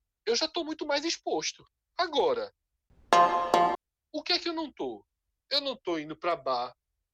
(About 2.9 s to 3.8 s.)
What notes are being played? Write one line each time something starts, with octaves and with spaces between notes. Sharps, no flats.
F3
F3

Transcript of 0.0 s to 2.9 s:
eu já estou muito mais exposto. Agora,